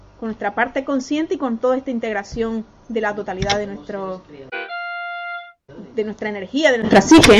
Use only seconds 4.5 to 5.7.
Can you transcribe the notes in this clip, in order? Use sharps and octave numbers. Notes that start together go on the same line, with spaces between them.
D#3 A#3 F4 G4 B4
F5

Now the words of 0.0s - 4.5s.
con nuestra parte consciente y con toda esta integración de la totalidad de nuestro